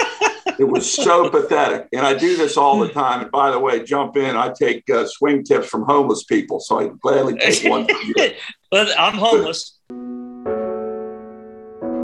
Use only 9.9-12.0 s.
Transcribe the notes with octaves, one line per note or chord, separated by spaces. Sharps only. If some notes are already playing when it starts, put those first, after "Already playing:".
Already playing: B3 F#4
A3 F#4 A4 C#5
B3 E4 C#5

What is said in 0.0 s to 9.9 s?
It was so pathetic. And I do this all the time. And by the way, jump in. I take uh, swing tips from homeless people. So I gladly take one. from you. but I'm homeless.